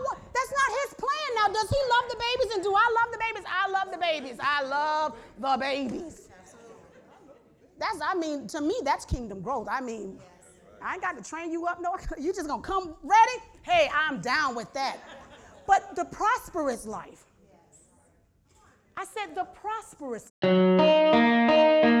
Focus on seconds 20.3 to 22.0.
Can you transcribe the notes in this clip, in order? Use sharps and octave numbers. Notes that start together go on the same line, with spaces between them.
F#3
D#4
A#3
D#4
A#3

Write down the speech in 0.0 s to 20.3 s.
want that's not his plan. Now, does he love the babies and do I love the babies? I love the babies. I love the babies. That's I mean, to me, that's kingdom growth. I mean, I ain't got to train you up. No, you just gonna come ready. Hey, I'm down with that. But the prosperous life. I said the prosperous